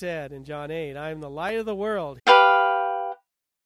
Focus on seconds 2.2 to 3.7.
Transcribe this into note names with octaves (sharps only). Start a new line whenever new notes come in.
G4 B4 F5 G5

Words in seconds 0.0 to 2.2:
said in John 8, I am the light of the world.